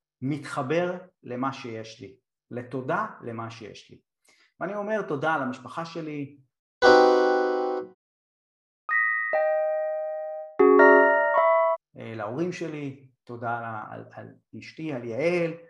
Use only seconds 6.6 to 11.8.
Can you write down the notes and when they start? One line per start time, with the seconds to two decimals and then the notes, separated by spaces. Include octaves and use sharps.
6.82 C4 D#4 F#4 G4 B4
8.89 D#6 A#6 B6
9.33 D#5 G5
10.59 C#4 F#4 G#4
10.79 D5 E5 A#5 F6 A#6
11.34 E5 B5 C#6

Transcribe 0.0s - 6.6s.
מתחבר למה שיש לי, לתודה למה שיש לי. ואני אומר תודה למשפחה שלי,